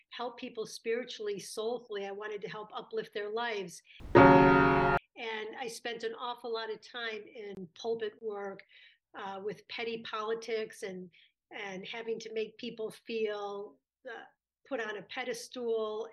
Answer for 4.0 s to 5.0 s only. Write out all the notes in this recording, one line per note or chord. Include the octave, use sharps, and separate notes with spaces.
D#2 C#3 F#3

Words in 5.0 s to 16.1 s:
And I spent an awful lot of time in pulpit work uh, with petty politics and and having to make people feel uh, put on a pedestal.